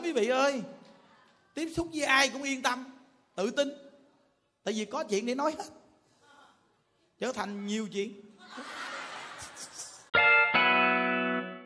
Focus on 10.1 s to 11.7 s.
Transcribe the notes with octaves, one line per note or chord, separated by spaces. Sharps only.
A#4 D5 F5 A5
F#3 B3 E4 F#5 G#5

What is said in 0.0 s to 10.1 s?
quý vị ơi. Tiếp xúc với ai cũng yên tâm, tự tin. Tại vì có chuyện để nói hết trở thành nhiều chuyện.